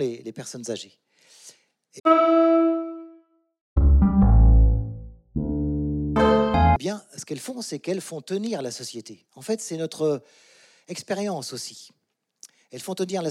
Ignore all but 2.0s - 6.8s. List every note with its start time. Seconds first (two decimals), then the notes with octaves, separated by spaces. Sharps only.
2.06 E4
3.77 C#2
4.02 G3
4.22 A1
5.36 D2
6.16 A3 A4 C5 C6
6.54 E2 F5 G#5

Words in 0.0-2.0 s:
les personnes âgées? Eh